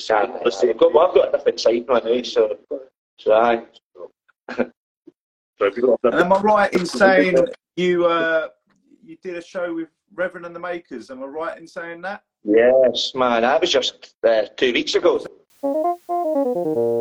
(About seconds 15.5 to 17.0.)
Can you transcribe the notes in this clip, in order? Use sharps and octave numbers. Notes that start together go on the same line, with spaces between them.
C#4
D#4
F4
F4
D#4
C#4
B3
F3
D#3
A#2